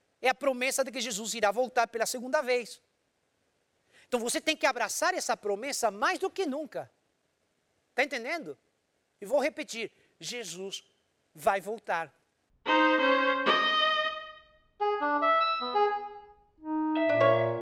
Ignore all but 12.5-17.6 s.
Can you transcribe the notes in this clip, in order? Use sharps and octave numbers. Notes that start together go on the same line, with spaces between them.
D#4 C5
C#4 C5
D#5
G#4
D4
E5
E6
B3
G#4
D#4
E5
A#2 D4
A#3 C#5